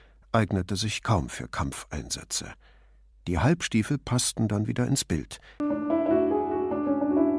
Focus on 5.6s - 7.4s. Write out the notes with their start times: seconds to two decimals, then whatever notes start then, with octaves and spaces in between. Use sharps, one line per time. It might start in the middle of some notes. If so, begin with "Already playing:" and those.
Already playing: D4
5.70 D4
5.90 E4
6.06 E4
6.11 F#4
6.31 G#4
6.51 F#4
6.71 D4
6.86 C#4
7.01 D4
7.10 F#4
7.17 E4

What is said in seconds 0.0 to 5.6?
eignete sich kaum für Kampfeinsätze. Die Halbstiefel passten dann wieder ins Bild.